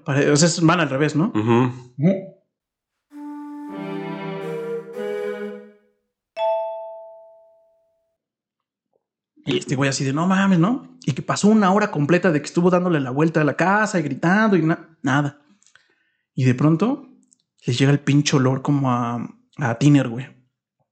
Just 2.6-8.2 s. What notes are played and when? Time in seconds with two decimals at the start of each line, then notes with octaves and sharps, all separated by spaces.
3.12 D4
3.71 E3 G3
4.42 A#4
4.94 G#3 B4
6.37 E5 A5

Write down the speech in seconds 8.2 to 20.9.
Y este güey así de no mames, ¿no? Y que pasó una hora completa de que estuvo dándole la vuelta a la casa y gritando y na- nada. Y de pronto les llega el pinche olor como a, a tiner, güey.